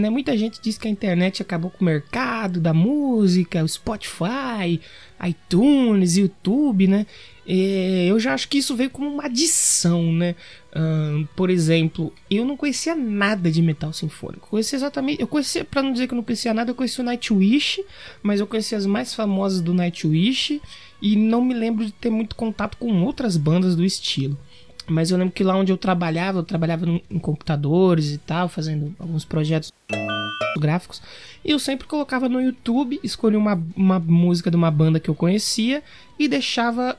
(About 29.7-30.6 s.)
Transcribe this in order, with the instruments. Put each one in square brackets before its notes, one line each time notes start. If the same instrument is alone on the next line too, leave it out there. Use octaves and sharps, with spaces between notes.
[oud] G#2 E5 [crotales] E7
[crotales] D6 F#6 G7
[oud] D#5 [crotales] E6 D7